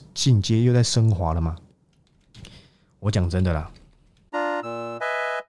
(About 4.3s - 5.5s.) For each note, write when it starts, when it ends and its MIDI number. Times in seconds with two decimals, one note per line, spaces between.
4.33 4.60 62
4.33 4.60 65
4.33 4.60 82
4.63 4.97 46
4.63 4.97 88
5.01 5.39 71
5.01 5.39 75
5.01 5.39 76
5.01 5.39 80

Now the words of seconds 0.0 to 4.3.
进阶，又在升华了吗？我讲真的啦，